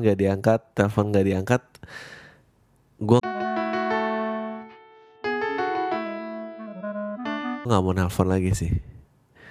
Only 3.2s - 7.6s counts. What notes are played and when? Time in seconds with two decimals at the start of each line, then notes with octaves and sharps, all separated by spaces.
3.23 A3 F#4
3.33 G#3
3.40 A3 F#4
3.56 E4
3.73 F#4
3.90 A4
5.24 B3 G#4
5.41 A4
5.47 C#4
5.58 D4 F#4
5.69 E4
5.75 F#4
5.91 A3 E4
6.05 G#3
6.19 A3
6.58 A3
6.67 G#3
6.74 F#3
6.83 G#3
6.93 G#3
7.17 B3
7.25 A3 D4
7.42 B3